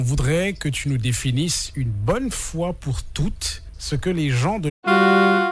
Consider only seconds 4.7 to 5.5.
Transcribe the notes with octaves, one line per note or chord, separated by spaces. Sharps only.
G3 F4 F#4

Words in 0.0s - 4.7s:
voudrait que tu nous définisses une bonne fois pour toutes ce que les gens de